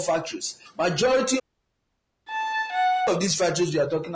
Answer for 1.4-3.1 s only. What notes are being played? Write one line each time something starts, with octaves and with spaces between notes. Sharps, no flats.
A5
F#5